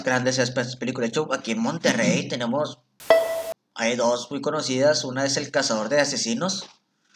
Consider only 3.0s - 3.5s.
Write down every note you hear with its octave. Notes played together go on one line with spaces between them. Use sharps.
E5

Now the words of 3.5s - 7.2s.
hay dos muy conocidas. Una es El Cazador de Asesinos